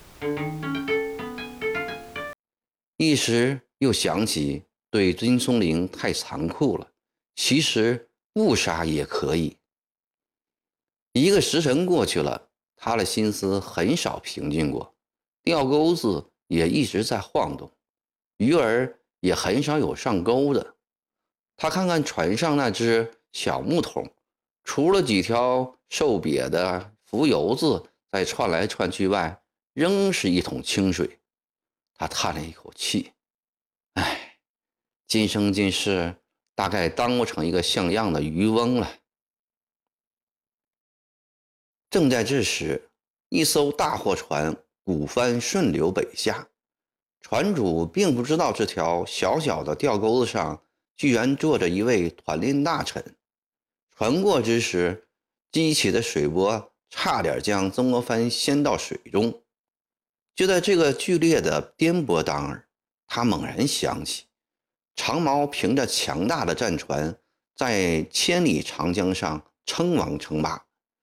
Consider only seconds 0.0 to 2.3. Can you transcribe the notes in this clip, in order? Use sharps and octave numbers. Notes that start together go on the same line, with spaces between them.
D3
D#3
C#4
G5
A4
B3
G#5
A4
F4
G#5
D5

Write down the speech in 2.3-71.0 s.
一时又想起对金松龄太残酷了，其实不杀也可以。一个时辰过去了，他的心思很少平静过，钓钩子也一直在晃动，鱼儿也很少有上钩的。他看看船上那只小木桶，除了几条瘦瘪的浮游子在窜来窜去外，仍是一桶清水。他叹了一口气：“唉，今生今世，大概当不成一个像样的渔翁了。”正在这时，一艘大货船古帆顺流北下，船主并不知道这条小小的钓钩子上居然坐着一位团练大臣。船过之时，激起的水波差点将曾国藩掀到水中。就在这个剧烈的颠簸当儿，他猛然想起，长毛凭着强大的战船，在千里长江上称王称霸。